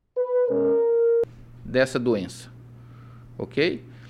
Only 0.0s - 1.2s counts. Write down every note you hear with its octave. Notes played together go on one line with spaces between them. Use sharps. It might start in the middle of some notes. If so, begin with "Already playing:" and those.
B4
B2 G#3 C#4 A#4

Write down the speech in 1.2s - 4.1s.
dessa doença. Ok?